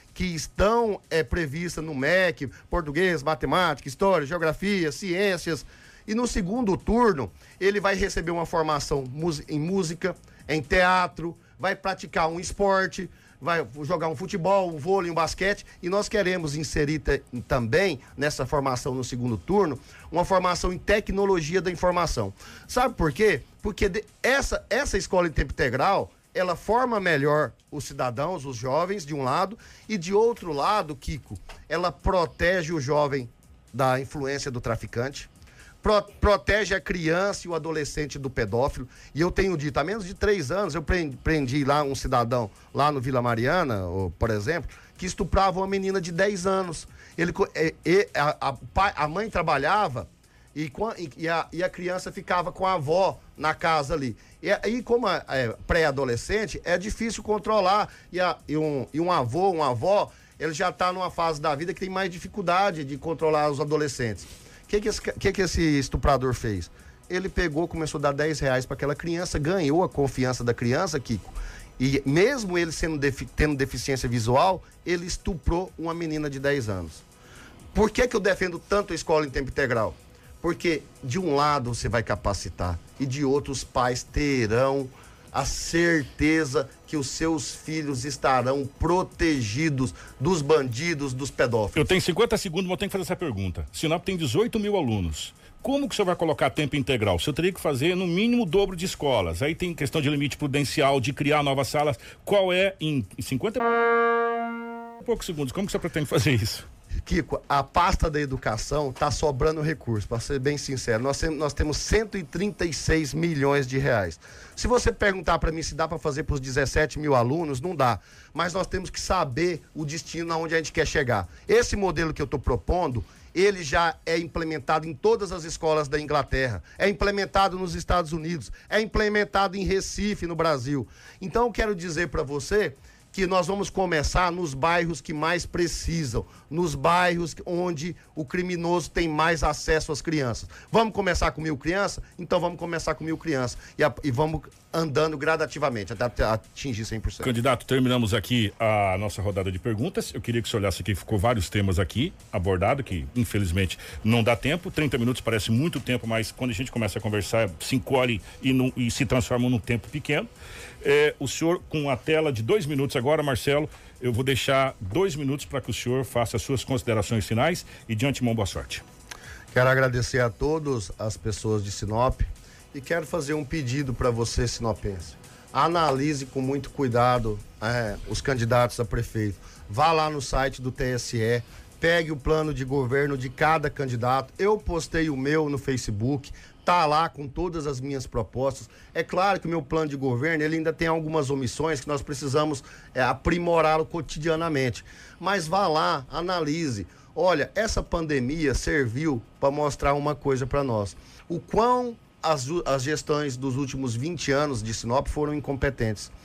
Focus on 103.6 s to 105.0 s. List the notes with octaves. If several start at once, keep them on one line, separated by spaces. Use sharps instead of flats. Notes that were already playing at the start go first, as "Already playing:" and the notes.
Already playing: A#3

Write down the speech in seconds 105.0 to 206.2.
e poucos segundos, como que senhor pretende fazer isso? Kiko, a pasta da educação está sobrando recurso, para ser bem sincero. Nós, nós temos 136 milhões de reais. Se você perguntar para mim se dá para fazer para os 17 mil alunos, não dá. Mas nós temos que saber o destino aonde a gente quer chegar. Esse modelo que eu estou propondo, ele já é implementado em todas as escolas da Inglaterra, é implementado nos Estados Unidos, é implementado em Recife, no Brasil. Então, eu quero dizer para você que nós vamos começar nos bairros que mais precisam, nos bairros onde o criminoso tem mais acesso às crianças. Vamos começar com mil crianças? Então vamos começar com mil crianças e, a, e vamos andando gradativamente até atingir 100%. Candidato, terminamos aqui a nossa rodada de perguntas. Eu queria que você olhasse aqui, ficou vários temas aqui abordados, que infelizmente não dá tempo. 30 minutos parece muito tempo, mas quando a gente começa a conversar, se encolhe e, e se transforma num tempo pequeno. É, o senhor, com a tela de dois minutos agora, Marcelo, eu vou deixar dois minutos para que o senhor faça as suas considerações finais e de antemão boa sorte. Quero agradecer a todos as pessoas de Sinop e quero fazer um pedido para você, sinopense. Analise com muito cuidado é, os candidatos a prefeito. Vá lá no site do TSE, pegue o plano de governo de cada candidato. Eu postei o meu no Facebook, tá lá com todas as minhas propostas. É claro que o meu plano de governo ele ainda tem algumas omissões que nós precisamos é, aprimorá-lo cotidianamente. Mas vá lá, analise. Olha, essa pandemia serviu para mostrar uma coisa para nós: o quão as, as gestões dos últimos 20 anos de Sinop foram incompetentes.